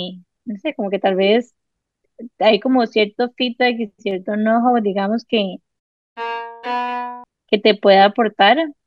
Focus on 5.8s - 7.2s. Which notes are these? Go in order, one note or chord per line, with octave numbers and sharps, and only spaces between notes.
A#3
B3